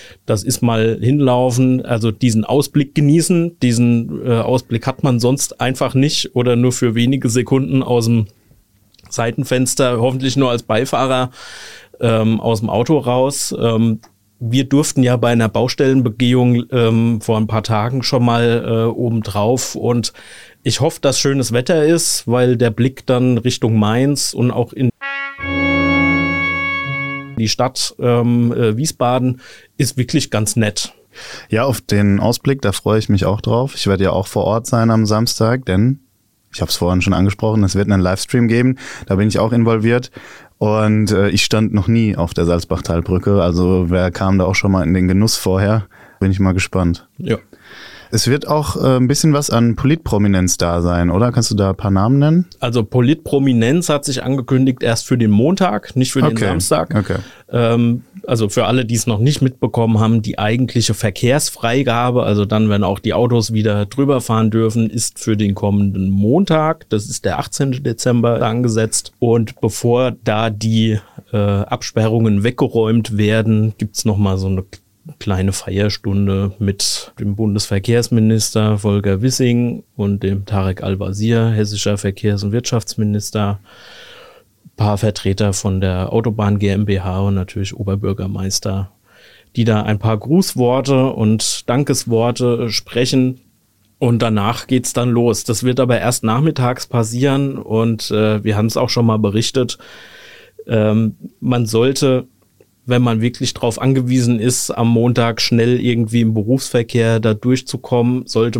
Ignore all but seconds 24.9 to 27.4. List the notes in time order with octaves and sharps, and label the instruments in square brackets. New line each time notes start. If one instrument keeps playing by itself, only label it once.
[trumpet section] C#4
[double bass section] F2 E3 C#4 [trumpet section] C#5 C#6
[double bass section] C#3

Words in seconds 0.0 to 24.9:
Das ist mal hinlaufen, also diesen Ausblick genießen. Diesen äh, Ausblick hat man sonst einfach nicht oder nur für wenige Sekunden aus dem Seitenfenster, hoffentlich nur als Beifahrer ähm, aus dem Auto raus. Ähm, wir durften ja bei einer Baustellenbegehung ähm, vor ein paar Tagen schon mal äh, oben drauf und ich hoffe, dass schönes Wetter ist, weil der Blick dann Richtung Mainz und auch in